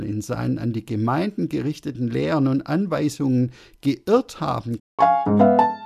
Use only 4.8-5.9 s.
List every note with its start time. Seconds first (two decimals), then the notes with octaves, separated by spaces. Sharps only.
4.99 F5 G#5 C#6
5.26 G#2
5.39 B3 E5 F5
5.59 A5